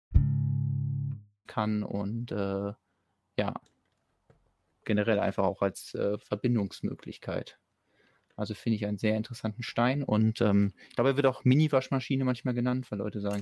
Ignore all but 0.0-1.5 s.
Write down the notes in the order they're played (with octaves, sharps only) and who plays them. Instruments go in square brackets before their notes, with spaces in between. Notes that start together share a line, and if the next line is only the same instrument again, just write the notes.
[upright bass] G#2 C#3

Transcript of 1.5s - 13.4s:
kann und äh, ja, generell einfach auch als äh, Verbindungsmöglichkeit. Also finde ich einen sehr interessanten Stein und ähm, ich glaube, er wird auch Mini-Waschmaschine manchmal genannt, weil Leute sagen,